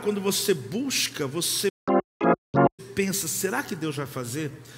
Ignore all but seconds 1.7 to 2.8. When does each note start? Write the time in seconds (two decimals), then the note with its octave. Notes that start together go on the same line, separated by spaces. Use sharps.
1.88 G3 C4 F4
2.21 F3 A#3 C#4 E4 G#4
2.54 C#3 F#3 A#3 C#4 F4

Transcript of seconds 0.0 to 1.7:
quando você busca, você